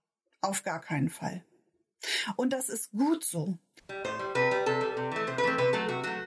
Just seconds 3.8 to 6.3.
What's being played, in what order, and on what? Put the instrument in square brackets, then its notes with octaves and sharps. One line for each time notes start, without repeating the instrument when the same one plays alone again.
[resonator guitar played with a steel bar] G3
A2 C5
G3
C3 B4
G3
C3 A4
G3
C3
E3 A3
C3 C5
B4
E3 A3 C4
C3 B4
F#3 A3 A4
C3 F#4
F#3 A3 F#4